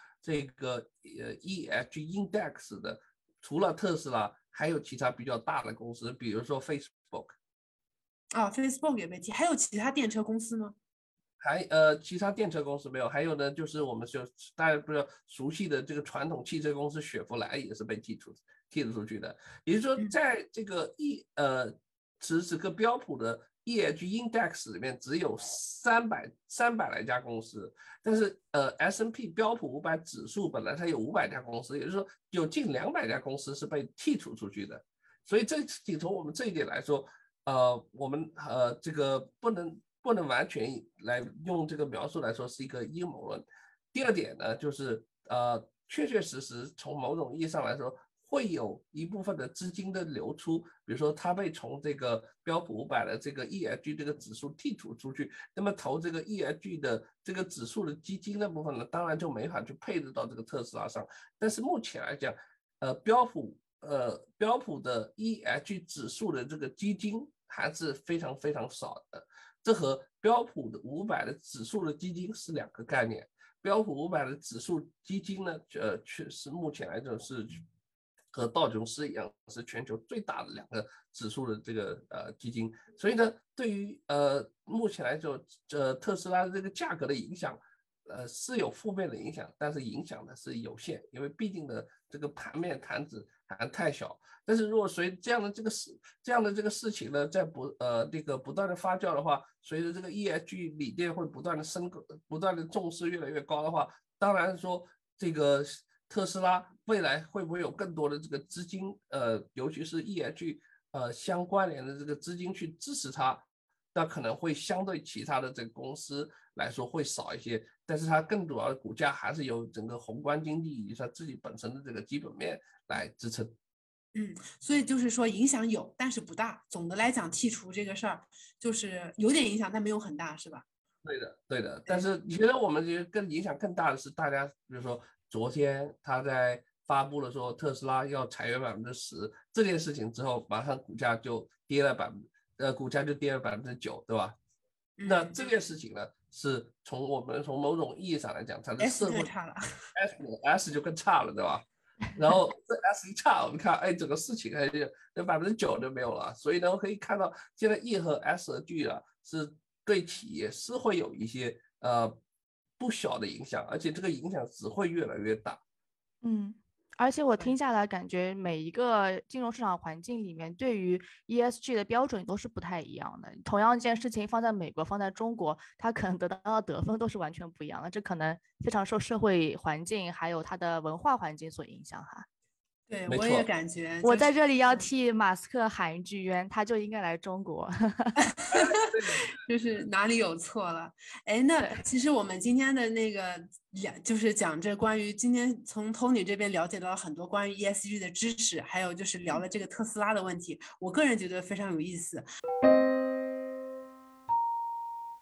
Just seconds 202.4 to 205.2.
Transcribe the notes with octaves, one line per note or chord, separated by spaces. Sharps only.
B4 G5
C4 C5 D#5
A#5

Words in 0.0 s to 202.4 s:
这个 呃 E H Index 的，除了特斯拉。还有其他比较大的公司，比如说 Facebook，啊，Facebook 也被踢，还有其他电车公司吗？还呃，其他电车公司没有，还有呢，就是我们就大家比较熟悉的这个传统汽车公司雪佛兰也是被剔除剔了出去的。也就是说，在这个一呃此时此刻标普的。Eh Index 里面只有三百三百来家公司，但是呃 S n P 标普五百指数本来它有五百家公司，也就是说有近两百家公司是被剔除出去的。所以这仅从我们这一点来说，呃，我们呃这个不能不能完全来用这个描述来说是一个阴谋论。第二点呢，就是呃确确实实从某种意义上来说，会有一部分的资金的流出，比如说它被从这个标普五百的这个 ESG 这个指数剔除出去，那么投这个 ESG 的这个指数的基金那部分呢，当然就没法去配置到这个特斯拉上。但是目前来讲，呃，标普呃标普的 ESG 指数的这个基金还是非常非常少的，这和标普的五百的指数的基金是两个概念。标普五百的指数基金呢，呃，确实目前来讲是和道琼斯一样，是全球最大的两个指数的这个呃基金。所以呢，对于呃目前来说，呃特斯拉的这个价格的影响。呃，是有负面的影响，但是影响呢是有限，因为毕竟呢，这个盘面盘子还太小。但是如果随这样的这个事，这样的这个事情呢，在不呃那个不断的发酵的话，随着这个 ESG 理念会不断的升，不断的重视越来越高的话，当然说这个 特斯拉未来会不会有更多的这个资金，呃，尤其是 ESG 呃相关联的这个资金去支持它。那可能会相对其他的这个公司来说会少一些，但是它更主要的股价还是由整个宏观经济以及它自己本身的这个基本面来支撑。嗯，所以就是说影响有，但是不大。总的来讲，剔除这个事儿就是有点影响，但没有很大，是吧？对的，对的。但是你觉得我们觉得更影响更大的是，大家比如说昨天他在发布了说特斯拉要裁员百分之十这件事情之后，马上股价就跌了百分。呃，股价就跌了百分之九，对吧？那这件事情呢，是从我们从某种意义上来讲，它的社会 S S 就更差了，对吧？然后这 S 一差，我们看，哎，整个事情还是那百分之九就没有了。所以呢，我可以看到，现在 E 和 S 的距啊，是 对企业是会有一些呃不小的影响，而且这个影响只会越来越大。嗯。而且我听下来，感觉每一个金融市场环境里面，对于 ESG 的标准都是不太一样的。同样一件事情放在美国、放在中国，它可能得到的得分都是完全不一样的。这可能非常受社会环境还有它的文化环境所影响哈。对，我也感觉。我在这里要替马斯克喊一句冤，他就应该来中国。就是哪里有错了？哎，那其实我们今天的那个 两，就是讲这关于今天从 Tony 这边了解到了很多关于 ESG 的知识，还有就是聊了这个特斯拉的问题，我个人觉得非常有意思